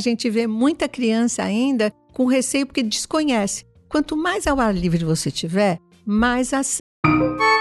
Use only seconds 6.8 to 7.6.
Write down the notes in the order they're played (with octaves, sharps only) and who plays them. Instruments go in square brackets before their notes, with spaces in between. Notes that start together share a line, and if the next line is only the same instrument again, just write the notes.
[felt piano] B1 D#6 D7
C5
[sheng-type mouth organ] A4 C#6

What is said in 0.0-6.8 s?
A gente vê muita criança ainda com receio porque desconhece. Quanto mais ao ar livre você tiver, mais,